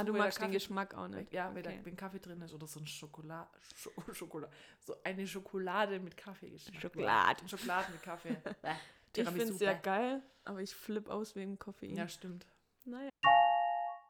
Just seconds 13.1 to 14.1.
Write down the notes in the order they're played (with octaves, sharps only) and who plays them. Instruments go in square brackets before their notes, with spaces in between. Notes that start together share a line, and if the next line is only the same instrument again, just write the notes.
[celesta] F5 G#5 A5 C#6 A#6 F7